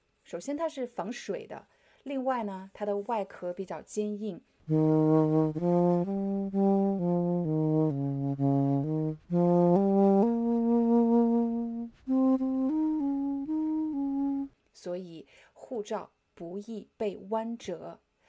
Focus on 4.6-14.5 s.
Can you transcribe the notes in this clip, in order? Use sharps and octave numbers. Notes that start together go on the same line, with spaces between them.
D#3
D#3
F3
G3
G3
F3
D#3
C#3
C#3
D#3
F3
G3
A#3
C4
C4
D#4
C#4
D#4
C#4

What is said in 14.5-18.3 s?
所以护照不易被弯折。